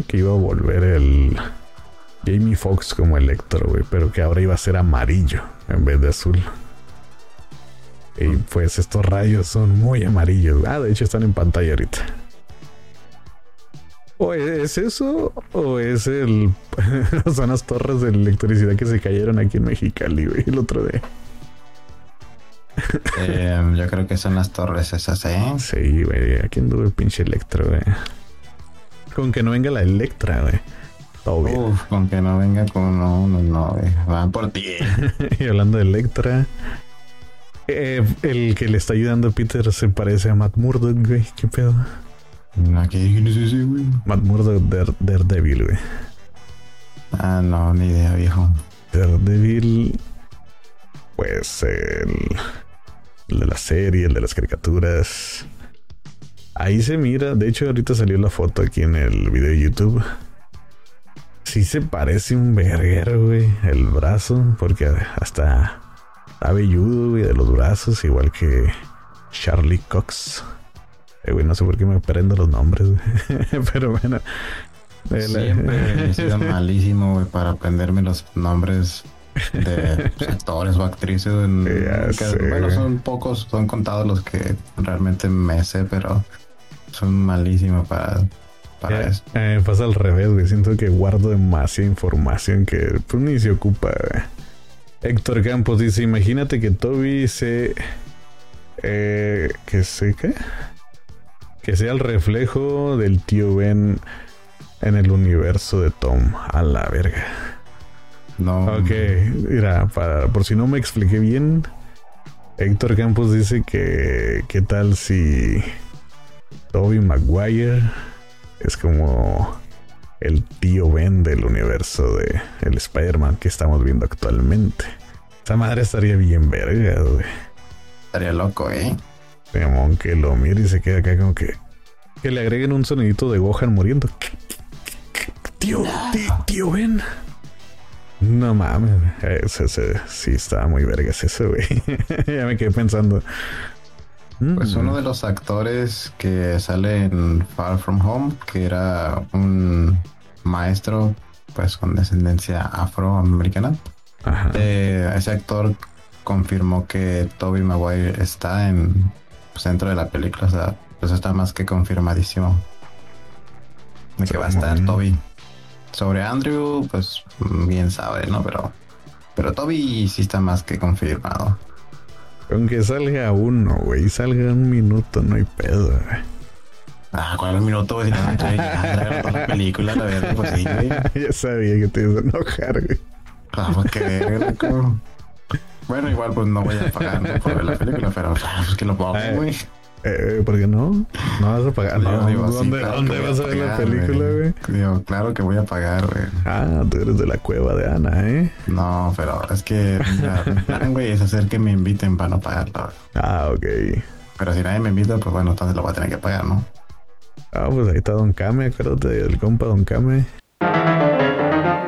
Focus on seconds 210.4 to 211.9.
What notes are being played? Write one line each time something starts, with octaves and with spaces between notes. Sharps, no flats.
G#2 D#3 F3 F4
E3 E4
E3 E4
D3 D4
C4
C#3 C#4
F2 D3 D4
D#3 D#4
F3 F4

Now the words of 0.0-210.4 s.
Que iba a volver el Jamie Foxx como Electro, güey, pero que ahora iba a ser amarillo en vez de azul. Y pues estos rayos son muy amarillos. Ah, de hecho están en pantalla ahorita. ¿O es eso? ¿O es el. son las torres de electricidad que se cayeron aquí en Mexicali, güey, el otro día? Em, yo creo que son las torres esas, ¿eh? Sí, güey. Aquí anduvo el pinche Electro, güey. Con que no venga la Electra, güey. Todo bien. Uf, con que no venga con. No, no, no, güey. Van por ti. y hablando de Electra. Eh, el que le está ayudando a Peter se parece a Matt Murdock, güey. ¿Qué pedo? ¿Quién es ese, güey? Matt Murdock de Daredevil, güey. Ah, no, ni idea, viejo. Daredevil, pues el, el de la serie, el de las caricaturas. Ahí se mira, de hecho ahorita salió la foto aquí en el video de YouTube. Sí se parece un verguero, güey, el brazo, porque hasta está velludo, güey, de los brazos, igual que Charlie Cox. Eh, no sé por qué me prendo los nombres, Pero bueno. Siempre he sido malísimo, güey, para aprenderme los nombres de actores o actrices. bueno, son pocos, son contados los que realmente me sé, pero son malísimos para, para eso. Eh, pasa al revés, güey. Siento que guardo demasiada información que pues ni se ocupa, Héctor Campos dice: Imagínate que Toby se. Eh, que se qué? que sea el reflejo del tío Ben en el universo de Tom. A la verga. No. Ok, mira, para, por si no me expliqué bien, Héctor Campos dice que qué tal si Toby Maguire es como el tío Ben del universo de el Spider-Man que estamos viendo actualmente. Esa madre estaría bien verga, güey. Estaría loco, eh. Que lo mire y se queda acá como que. Que le agreguen un sonidito de Gohan muriendo. Tío, tío, ven. No mames, ese, ese, sí estaba muy vergas ese, güey. ya me quedé pensando. Pues uno de los actores que sale en Far From Home, que era un maestro pues con descendencia afroamericana. Eh, ese actor confirmó que Toby Maguire está en pues, dentro de la película, o sea, pues está más que confirmadísimo de que va a estar Toby. Sobre Andrew, pues bien sabe, ¿no? Pero, pero Toby sí está más que confirmado. Aunque salga uno, güey, salga un minuto, no hay pedo, güey. Ah, ¿cuál es el minuto, güey? Si no, ya, toda la película, la verdad, pues sí, güey. ya sabía que te ibas a enojar, güey. Ah, pues qué Bueno, igual pues no voy a pagar por ver la película, pero pues que lo pongo, güey. Eh, ¿Por qué no? No vas a pagar. No, ¿Dónde, ¿dónde vas a ver la película, güey? Digo, claro que voy a pagar, güey. Ah, tú eres de la cueva de Ana, ¿eh? No, pero es que güey, es hacer que me inviten para no pagarlo. Ah, ok. Pero si nadie me invita, pues bueno, entonces lo voy a tener que pagar, ¿no? Ah, pues ahí está Don Kame, acuérdate del compa Don Kame.